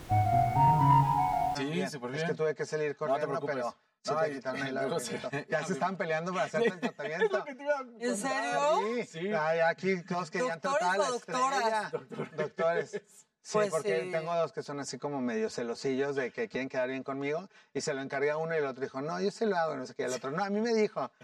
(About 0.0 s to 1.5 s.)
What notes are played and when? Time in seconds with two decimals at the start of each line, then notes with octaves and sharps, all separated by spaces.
0.10 G#2 F#5
0.26 F5
0.33 B2
0.41 F#5
0.56 C#3 A#5
0.68 D#3
0.78 C#3 B5
0.91 A#5
1.02 G#5
1.17 F#5
1.33 F5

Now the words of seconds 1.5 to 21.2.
Sí, súper bien. Es que tuve que salir No te corriendo, preocupes. pero sí Ay, te quitaron se- Ya se estaban peleando para hacerte el tratamiento. ¿En serio? Sí, Sí. Ay, aquí todos querían ¿Doctores tratar a la doctoras? Doctores. Sí, Pues porque tengo dos que son así como medio celosillos de que quieren quedar bien conmigo y se lo encargué a uno y el otro dijo, no, yo se lo hago, no sé qué, el otro, no, a mí me dijo.